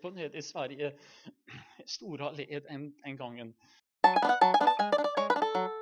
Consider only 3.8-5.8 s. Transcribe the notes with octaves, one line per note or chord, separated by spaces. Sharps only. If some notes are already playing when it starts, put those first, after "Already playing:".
F#3 A5
G#5
B3 D4
F#5
F#3 A5
G#5
B3 D4
A5
G#3 G#5
D5
D4
D5
G#3 C#5
B4
D4
A4
F#3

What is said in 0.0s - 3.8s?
på nede i Sverige, Store allé den, den gangen.